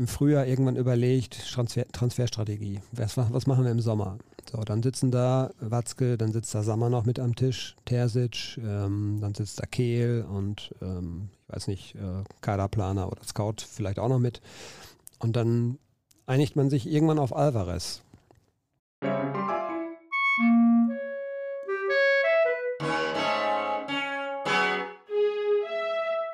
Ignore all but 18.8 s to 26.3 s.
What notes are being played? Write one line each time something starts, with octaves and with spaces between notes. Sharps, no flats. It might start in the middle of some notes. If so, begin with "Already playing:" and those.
C#3 G3 C4 C#5 E5 C#7
C#3
G3 G4 C6
F4 D5 E5 G#5 D6 E6
E4 C#7
C#6
A#3
C#5
G4
C#5
E5
B4
D#2 C#4
G#2 A3 C#4
C#4
F#3 B3 G#4
G#4
E5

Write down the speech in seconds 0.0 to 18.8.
im Frühjahr irgendwann überlegt, Transfer, Transferstrategie, was, was machen wir im Sommer? So, dann sitzen da Watzke, dann sitzt da Sammer noch mit am Tisch, Terzic, ähm, dann sitzt da Kehl und ähm, ich weiß nicht, äh, Kaderplaner oder Scout vielleicht auch noch mit. Und dann einigt man sich irgendwann auf Alvarez.